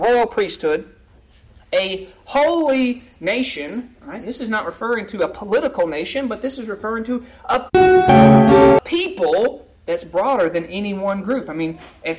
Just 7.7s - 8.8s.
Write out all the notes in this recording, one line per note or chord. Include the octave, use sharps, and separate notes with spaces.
F#4
C#3 A3 C#5 G5
A#3 C#4 G4 A4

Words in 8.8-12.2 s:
people that's broader than any one group. I mean, if